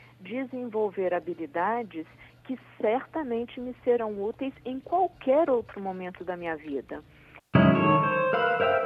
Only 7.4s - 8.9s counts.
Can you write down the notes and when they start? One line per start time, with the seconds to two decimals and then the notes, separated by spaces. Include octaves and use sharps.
7.55 D#3 F#3 G#3 C#4 E4
7.75 D#3 A4 C#5
8.03 C5
8.33 A#4 B4 F5 B5 E6
8.60 A#4 C5 E5 G5 E6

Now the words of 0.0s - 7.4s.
desenvolver habilidades que certamente me serão úteis em qualquer outro momento da minha vida.